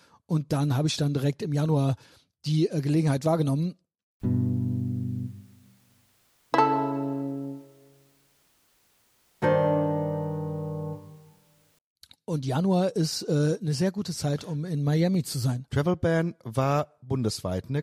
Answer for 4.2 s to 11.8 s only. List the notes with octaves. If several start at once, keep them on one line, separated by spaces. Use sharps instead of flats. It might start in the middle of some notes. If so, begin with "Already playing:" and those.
G2 B2
C#3 E4 A4
G2 D#3 D4 C5 D5